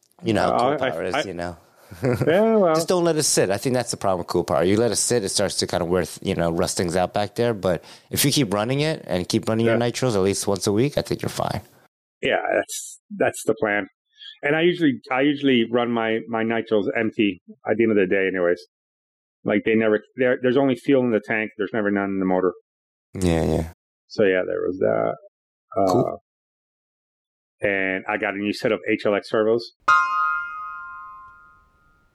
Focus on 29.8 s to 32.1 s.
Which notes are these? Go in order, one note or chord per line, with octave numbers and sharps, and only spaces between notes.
C6 D#6 F6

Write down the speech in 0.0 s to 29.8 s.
You know how cool I- power is, I- you know. Yeah, well, Just don't let it sit. I think that's the problem with cool power. You let it sit, it starts to kind of wear, you know, rust things out back there. But if you keep running it and keep running your Yeah. nitros at least once a week, I think you're fine. yeah, that's that's the plan. And I usually I usually run my my nitros empty at the end of the day, anyways. Like they never there. There's only fuel in the tank. There's never none in the motor. Yeah, yeah. So yeah, there was that. Uh, Cool. And I got a new set of HLX servos.